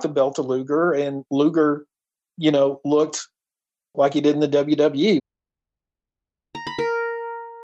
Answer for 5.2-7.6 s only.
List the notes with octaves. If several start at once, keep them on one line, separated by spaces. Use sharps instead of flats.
A#5
B5
A#4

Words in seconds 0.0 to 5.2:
the belt to Luger, and Luger, you know, looked like he did in the WWE